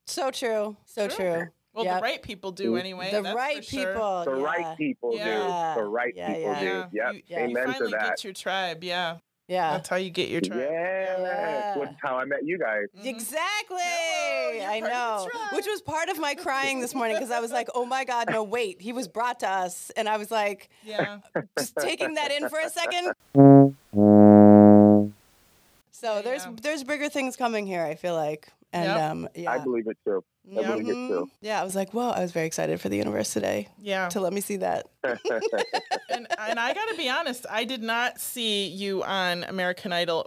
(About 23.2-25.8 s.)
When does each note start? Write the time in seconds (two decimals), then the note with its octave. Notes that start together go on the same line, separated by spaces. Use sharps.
23.36 C#3
23.96 G#2